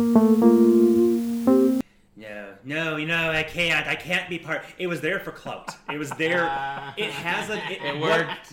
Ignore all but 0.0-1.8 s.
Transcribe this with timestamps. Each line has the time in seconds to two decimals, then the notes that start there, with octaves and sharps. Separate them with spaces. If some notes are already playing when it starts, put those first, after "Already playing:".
Already playing: A#3
0.16 A3 A4
0.42 A#3 F4
1.47 C4 G4